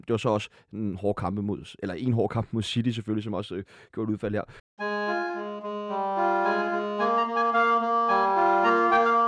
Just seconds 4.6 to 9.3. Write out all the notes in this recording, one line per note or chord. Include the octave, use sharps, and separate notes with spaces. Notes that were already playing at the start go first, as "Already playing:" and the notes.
G#3 G#5
F4
G#3
G#3
G3
F4
G#3 G#5
G#3
A#3 G#5
A#5
A#3
G#5
A#3 F5
A#3
G3 G#5
F4
A#3 A#5
A#3 G5
F5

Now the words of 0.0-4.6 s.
Det var så også en hård kamp mod... Eller en hård kamp mod City selvfølgelig, som også øh, gjorde et udfald her.